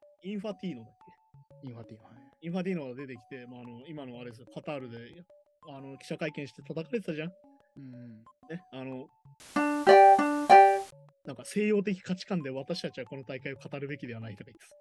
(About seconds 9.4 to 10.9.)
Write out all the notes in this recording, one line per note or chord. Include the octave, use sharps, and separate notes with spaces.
D4
G4 D5 G5
D4
G4 D5 G5